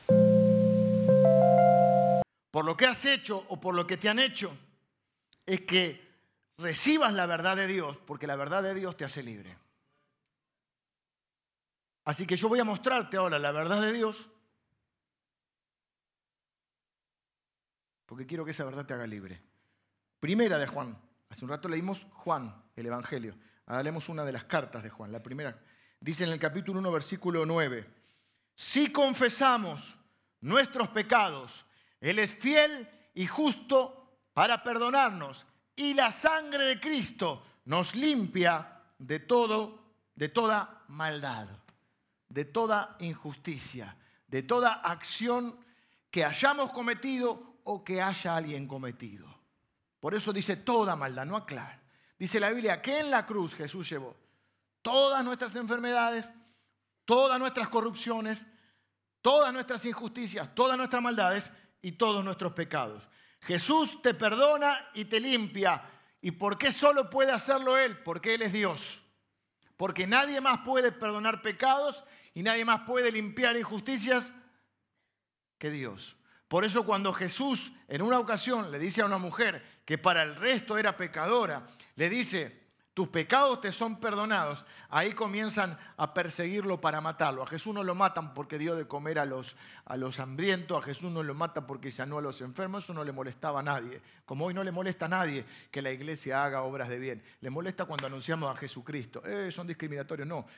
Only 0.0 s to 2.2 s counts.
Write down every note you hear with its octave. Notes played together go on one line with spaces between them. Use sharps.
A#2 F3 G#3 C5
C#3 G3 C5
E5
F5
F5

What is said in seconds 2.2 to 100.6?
por lo que has hecho o por lo que te han hecho, es que recibas la verdad de Dios, porque la verdad de Dios te hace libre. Así que yo voy a mostrarte ahora la verdad de Dios, porque quiero que esa verdad te haga libre. Primera de Juan. Hace un rato leímos Juan, el Evangelio. Ahora leemos una de las cartas de Juan. La primera dice en el capítulo 1, versículo 9. Si confesamos nuestros pecados, Él es fiel y justo para perdonarnos. Y la sangre de Cristo nos limpia de todo, de toda maldad de toda injusticia, de toda acción que hayamos cometido o que haya alguien cometido. Por eso dice toda maldad, no aclara. Dice la Biblia que en la cruz Jesús llevó todas nuestras enfermedades, todas nuestras corrupciones, todas nuestras injusticias, todas nuestras maldades y todos nuestros pecados. Jesús te perdona y te limpia. ¿Y por qué solo puede hacerlo Él? Porque Él es Dios. Porque nadie más puede perdonar pecados y nadie más puede limpiar injusticias que Dios. Por eso cuando Jesús en una ocasión le dice a una mujer que para el resto era pecadora, le dice, tus pecados te son perdonados, ahí comienzan a perseguirlo para matarlo. A Jesús no lo matan porque dio de comer a los, a los hambrientos, a Jesús no lo mata porque sanó a los enfermos, eso no le molestaba a nadie. Como hoy no le molesta a nadie que la iglesia haga obras de bien, le molesta cuando anunciamos a Jesucristo. Eh, son discriminatorios, no.